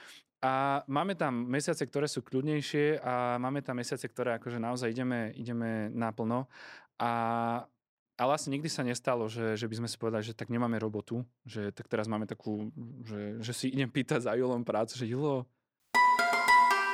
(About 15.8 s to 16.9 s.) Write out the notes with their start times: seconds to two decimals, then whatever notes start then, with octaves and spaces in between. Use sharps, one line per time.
15.95 B5
16.19 F5
16.33 C6
16.48 B5
16.71 G4